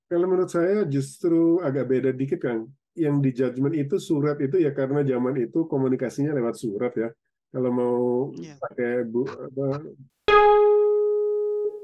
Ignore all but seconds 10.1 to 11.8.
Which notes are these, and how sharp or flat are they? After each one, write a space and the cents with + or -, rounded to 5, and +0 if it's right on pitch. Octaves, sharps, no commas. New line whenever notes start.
G#4 +10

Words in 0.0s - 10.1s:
Kalau menurut saya justru agak beda dikit kan. Yang di judgment itu surat itu ya karena zaman itu komunikasinya lewat surat ya. Kalau mau yeah. pakai bu, apa,